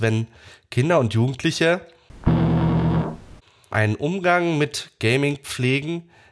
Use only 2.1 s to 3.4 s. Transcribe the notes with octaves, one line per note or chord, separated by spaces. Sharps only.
D#2 B2 E3 A#3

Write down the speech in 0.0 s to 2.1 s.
wenn Kinder und Jugendliche